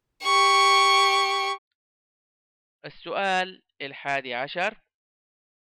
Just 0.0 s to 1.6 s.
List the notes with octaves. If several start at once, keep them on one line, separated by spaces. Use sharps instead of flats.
G4 C#6